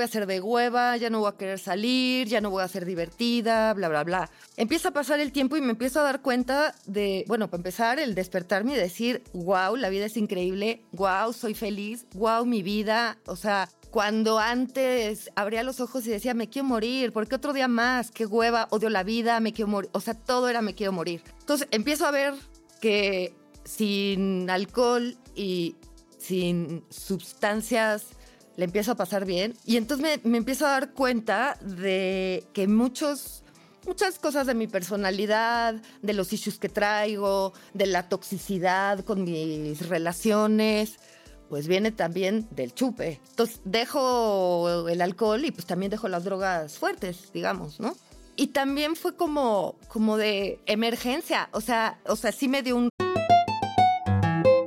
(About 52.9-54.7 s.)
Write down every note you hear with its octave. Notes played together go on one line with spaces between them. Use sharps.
F#4
E5
F5
A5
G5
F#5
G2
E3
C5